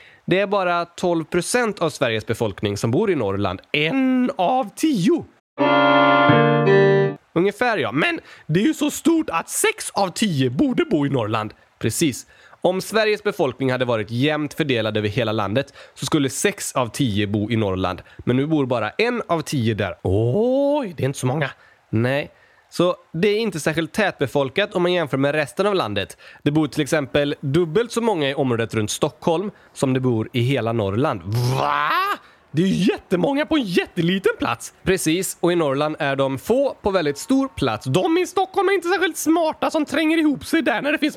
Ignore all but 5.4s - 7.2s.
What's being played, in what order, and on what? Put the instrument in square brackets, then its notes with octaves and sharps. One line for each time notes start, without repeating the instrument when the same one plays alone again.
[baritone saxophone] C#3 [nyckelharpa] D4 F4
[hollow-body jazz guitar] D3 A#3
[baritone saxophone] G3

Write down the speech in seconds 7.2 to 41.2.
Ungefär ja, Men det är ju så stort att sex av tio borde bo i Norrland. precis. Om Sveriges befolkning hade varit jämnt fördelad över hela landet så skulle sex av tio bo i Norrland. Men nu bor bara en av tio där. Oj, det är inte så många. Nej. Så det är inte särskilt tätbefolkat om man jämför med resten av landet. Det bor till exempel dubbelt så många i området runt Stockholm som det bor i hela Norrland. Va? Det är ju jättemånga på en jätteliten plats. Precis, och i Norrland är de få på väldigt stor plats. De i Stockholm är inte särskilt smarta som tränger ihop sig där när det finns